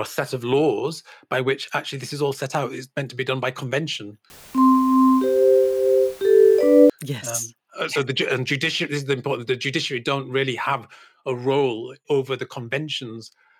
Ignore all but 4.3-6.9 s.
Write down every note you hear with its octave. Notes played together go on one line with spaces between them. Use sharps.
C4 C6
G4 C5
G4 A4
D4 B4 D5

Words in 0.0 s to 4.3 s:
a set of laws by which actually this is all set out. It's meant to be done by convention.